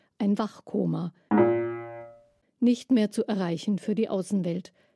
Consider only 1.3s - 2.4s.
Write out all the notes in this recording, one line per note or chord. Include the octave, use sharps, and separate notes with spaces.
G#2
A#2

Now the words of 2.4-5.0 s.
nicht mehr zu erreichen für die Außenwelt.